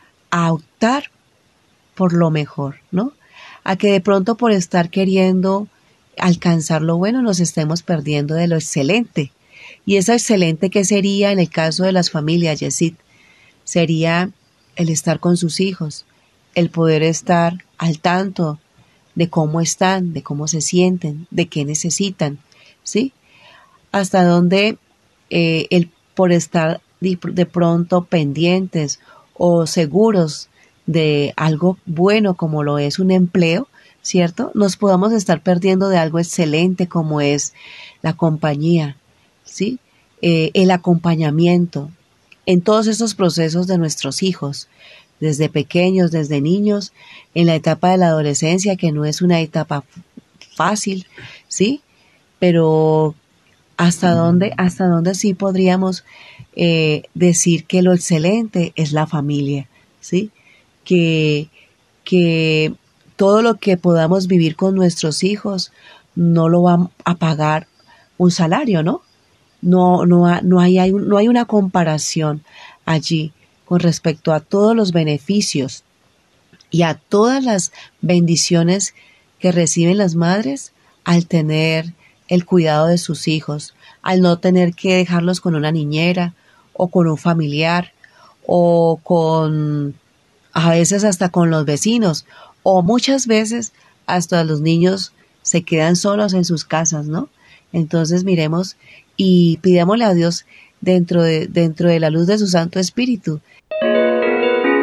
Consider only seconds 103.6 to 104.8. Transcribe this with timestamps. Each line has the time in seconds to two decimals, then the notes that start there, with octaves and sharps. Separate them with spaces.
103.71 D#5
103.82 A#3 F4 G#4 C#5
103.95 B4
104.09 B4
104.22 B3 F4 G#4 A#4
104.43 B4
104.64 C#4 F4 G#4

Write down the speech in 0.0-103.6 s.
a optar por lo mejor, ¿no? A que de pronto por estar queriendo alcanzar lo bueno nos estemos perdiendo de lo excelente. Y eso excelente que sería en el caso de las familias, Yesid, sería el estar con sus hijos, el poder estar al tanto de cómo están, de cómo se sienten, de qué necesitan, ¿sí? Hasta dónde eh, el por estar de pronto pendientes o seguros de algo bueno como lo es un empleo, ¿cierto? Nos podamos estar perdiendo de algo excelente como es la compañía, ¿sí? Eh, el acompañamiento en todos esos procesos de nuestros hijos, desde pequeños, desde niños, en la etapa de la adolescencia, que no es una etapa fácil, ¿sí? Pero hasta dónde, hasta dónde sí podríamos eh, decir que lo excelente es la familia, ¿sí? Que, que todo lo que podamos vivir con nuestros hijos no lo va a pagar un salario, ¿no? No, no, no, hay, no hay una comparación allí con respecto a todos los beneficios y a todas las bendiciones que reciben las madres al tener el cuidado de sus hijos, al no tener que dejarlos con una niñera o con un familiar o con a veces hasta con los vecinos o muchas veces hasta los niños se quedan solos en sus casas, ¿no? Entonces miremos y pidémosle a Dios dentro de, dentro de la luz de su Santo Espíritu